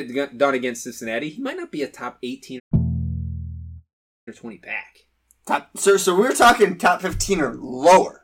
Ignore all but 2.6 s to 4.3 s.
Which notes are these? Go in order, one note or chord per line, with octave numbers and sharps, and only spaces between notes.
E2 B2 E3 A3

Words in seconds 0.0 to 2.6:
it done against Cincinnati, he might not be a top 18